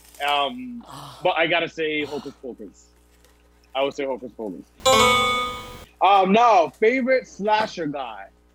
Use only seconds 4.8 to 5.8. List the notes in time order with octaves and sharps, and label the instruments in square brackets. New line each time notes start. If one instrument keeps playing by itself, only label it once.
[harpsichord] C4
A3
B3